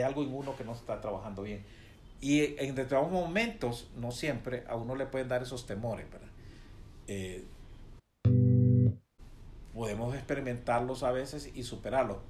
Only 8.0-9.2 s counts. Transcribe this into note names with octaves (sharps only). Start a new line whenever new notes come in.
G2 B2